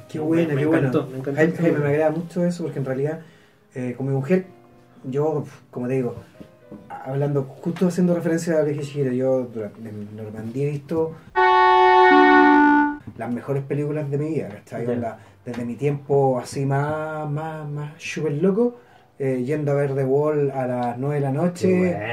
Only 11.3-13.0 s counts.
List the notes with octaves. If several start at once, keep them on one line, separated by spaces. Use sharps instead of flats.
F#4 A5
D4